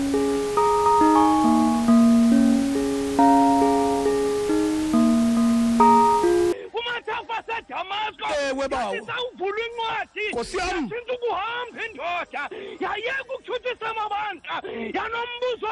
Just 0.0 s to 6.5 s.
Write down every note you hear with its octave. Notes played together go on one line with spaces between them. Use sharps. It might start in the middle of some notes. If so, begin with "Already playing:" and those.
Already playing: C#4
G#4
G#4 A#5 D#6
A#5 D#6
D#4
G#5 C#6
A#3
A#3
C#4
G#4
C#4 F5 A#5
G#4
G#4
D#4
A#3
A#3
G#4 A#5 D#6
F4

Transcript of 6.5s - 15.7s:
kumathafa asedamasko Ewe, bawo. isawuvulwa incwadi. Nkosi yam. yatshintsha ukuhamba indoda. Yayeka ukuthuthisa amabandla. Yanombuzo